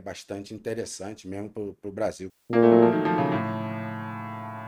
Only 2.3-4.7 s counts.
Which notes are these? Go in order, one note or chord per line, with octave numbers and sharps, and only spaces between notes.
A#2 A#3
A3
F#3
F3
D#3
F3
C#3
A2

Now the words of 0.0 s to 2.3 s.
bastante interessante, mesmo para o Brasil,